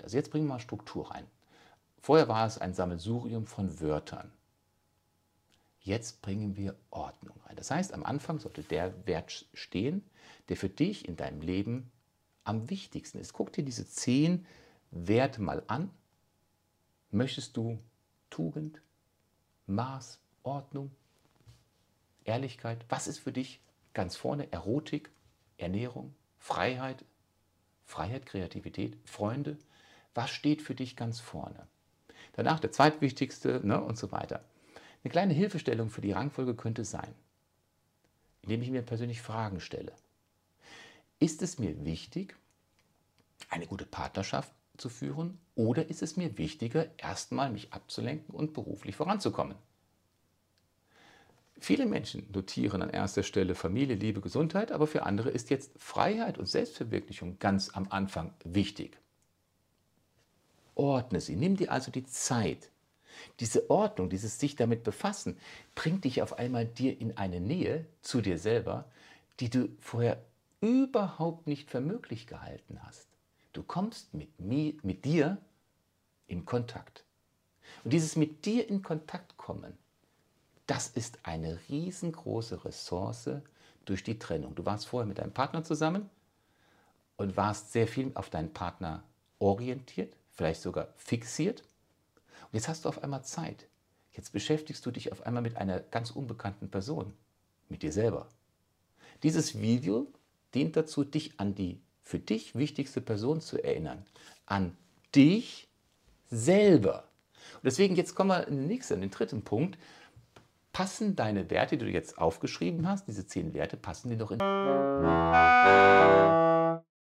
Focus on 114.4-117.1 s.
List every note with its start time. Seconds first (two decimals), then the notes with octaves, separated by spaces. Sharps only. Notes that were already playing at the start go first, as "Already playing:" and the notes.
Already playing: G3
114.64 C#3
114.98 E2
115.32 B3
115.64 G2
115.97 E3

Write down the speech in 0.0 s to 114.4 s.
Also jetzt bringen wir mal Struktur rein. Vorher war es ein Sammelsurium von Wörtern. Jetzt bringen wir Ordnung rein. Das heißt, am Anfang sollte der Wert stehen, der für dich in deinem Leben am wichtigsten ist. Guck dir diese zehn Werte mal an. Möchtest du Tugend, Maß, Ordnung, Ehrlichkeit. Was ist für dich ganz vorne? Erotik, Ernährung, Freiheit, Freiheit, Kreativität, Freunde. Was steht für dich ganz vorne? Danach der zweitwichtigste ne, und so weiter. Eine kleine Hilfestellung für die Rangfolge könnte sein, indem ich mir persönlich Fragen stelle. Ist es mir wichtig, eine gute Partnerschaft zu führen oder ist es mir wichtiger, erstmal mich abzulenken und beruflich voranzukommen? Viele Menschen notieren an erster Stelle Familie, Liebe, Gesundheit, aber für andere ist jetzt Freiheit und Selbstverwirklichung ganz am Anfang wichtig. Ordne sie, nimm dir also die Zeit. Diese Ordnung, dieses sich damit befassen, bringt dich auf einmal dir in eine Nähe zu dir selber, die du vorher überhaupt nicht für möglich gehalten hast. Du kommst mit, mir, mit dir in Kontakt. Und dieses mit dir in Kontakt kommen, das ist eine riesengroße Ressource durch die Trennung. Du warst vorher mit deinem Partner zusammen und warst sehr viel auf deinen Partner orientiert, vielleicht sogar fixiert. Und jetzt hast du auf einmal Zeit. Jetzt beschäftigst du dich auf einmal mit einer ganz unbekannten Person, mit dir selber. Dieses Video dient dazu, dich an die für dich wichtigste Person zu erinnern. An dich selber. Und deswegen, jetzt kommen wir in den nächsten, in den dritten Punkt. Passen deine Werte, die du jetzt aufgeschrieben hast, diese zehn Werte, passen die noch in